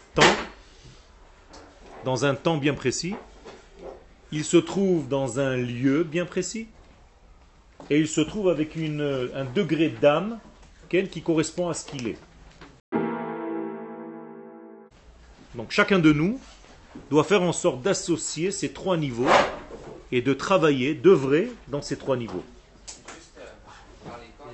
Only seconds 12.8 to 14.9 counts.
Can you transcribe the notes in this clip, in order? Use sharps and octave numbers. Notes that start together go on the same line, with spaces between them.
E3 A3 A#3 E4 G4